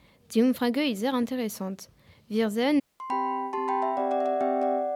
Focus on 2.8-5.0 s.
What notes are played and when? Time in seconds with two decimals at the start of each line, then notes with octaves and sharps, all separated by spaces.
3.00 C6
3.10 C4 G4 G5 B5
3.53 C4 G4 A5 C6
3.68 G5 B5
3.82 E5 G5
3.97 C4 G4 D5 F#5
4.11 D5 F#5
4.20 E5
4.26 D5 F#5
4.41 C4 G4 E5 G5
4.62 D5 F#5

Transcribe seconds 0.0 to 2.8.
Die Umfrage ist sehr interessant. Wir sehen